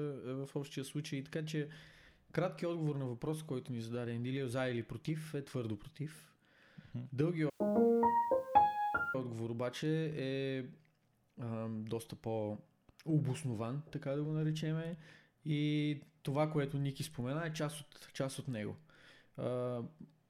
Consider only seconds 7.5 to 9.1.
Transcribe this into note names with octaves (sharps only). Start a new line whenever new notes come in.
G#3
A#3
A#5
C5
G#5
F6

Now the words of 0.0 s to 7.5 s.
в общия случай. Така че краткият отговор на въпроса, който ни зададе Ендилио, за или против, е твърдо против. Дългият